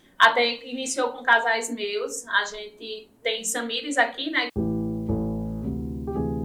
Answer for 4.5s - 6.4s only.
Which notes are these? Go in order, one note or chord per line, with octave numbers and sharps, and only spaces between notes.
A1 A2 E3 G4
A1 A2 E3 A4
D2 C3 E3
G4
D2 C3 E3 G#4